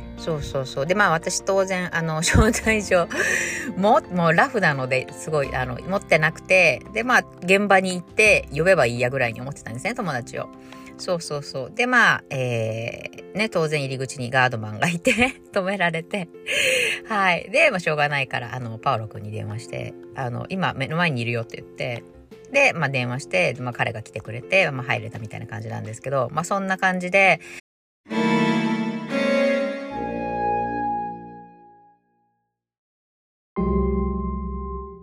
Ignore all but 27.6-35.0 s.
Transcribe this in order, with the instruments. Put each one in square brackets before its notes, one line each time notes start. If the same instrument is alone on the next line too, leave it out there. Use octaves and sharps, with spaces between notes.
[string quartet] D#3 F#3 A3 A#3 E4 A4
G#3 A#3 C4 C#4 C#5 D#5
[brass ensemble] A#1 G#5
[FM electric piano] C2 F3 F#3 G#3 G4 C6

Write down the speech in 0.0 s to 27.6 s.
そうそうそう。で、まあ私当然、あの、 招待状も、もうラフなので、すごい、あの、持ってなくて、で、まあ現場に行って呼べばいいやぐらいに思ってたんですね、友達を。そうそうそう。で、まあ、えー、ね、当然入り口にガードマンがいて止められてはい。で、まあ、しょうがないから、あの、パオロ君に電話して、あの、今、目の前にいるよって言って、で、まあ、電話して、まあ、彼が来てくれて、まあ、入れたみたいな感じなんですけど、まあ、そんな感じで、